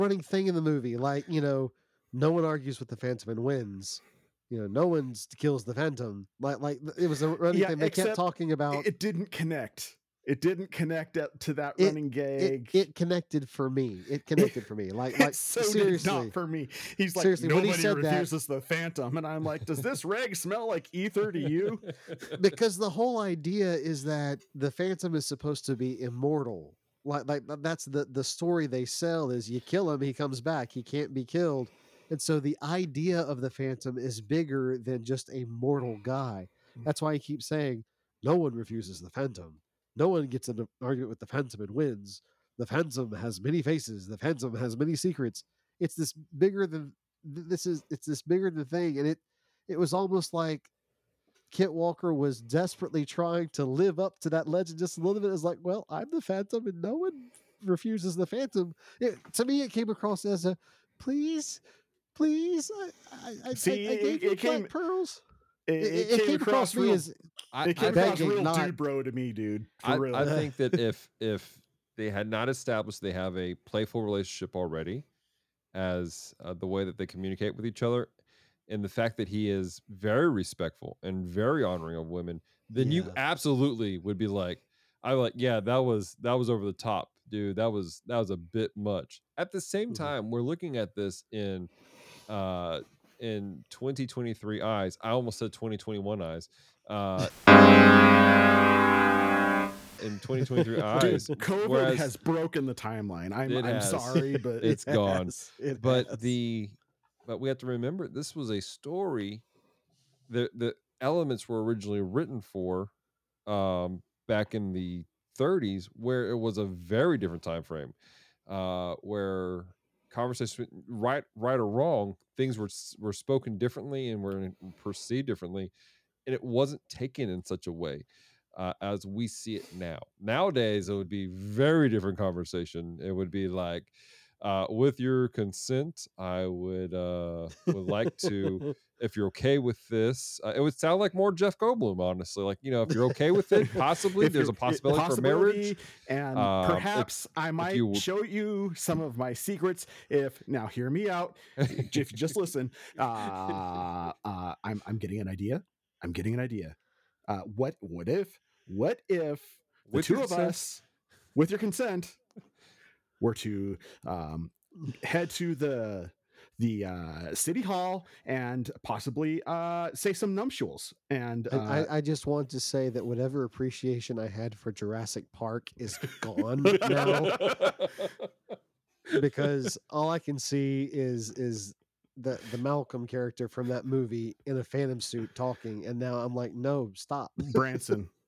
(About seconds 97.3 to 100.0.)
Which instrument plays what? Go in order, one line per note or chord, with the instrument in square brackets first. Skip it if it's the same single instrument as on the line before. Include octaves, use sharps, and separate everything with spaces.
[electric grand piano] G2 G#3 C4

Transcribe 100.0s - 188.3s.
in 2023 Dude, eyes. COVID whereas- has broken the timeline. I'm, I'm has. sorry, but It's gone. Yes, it but has. the but we have to remember this was a story the the elements were originally written for um back in the 30s where it was a very different time frame uh where conversation right right or wrong things were were spoken differently and were perceived differently and it wasn't taken in such a way uh, as we see it now. Nowadays it would be very different conversation. It would be like uh, with your consent i would uh would like to if you're okay with this uh, it would sound like more jeff goldblum honestly like you know if you're okay with it possibly there's a you're- possibility, for marriage and Um, if- perhaps I might you- show you some of my secrets. If now, hear me out. if you just listen, uh, uh, I'm I'm getting an idea. I'm getting an idea. Uh, what what if what if the With two of us, with your consent, were to um, head to the the uh, city hall and possibly uh, say some nuptials and I, uh, I, I just want to say that whatever appreciation I had for Jurassic Park is gone now because all I can see is is the the Malcolm character from that movie in a Phantom suit talking, and now I'm like, no, stop. Branson.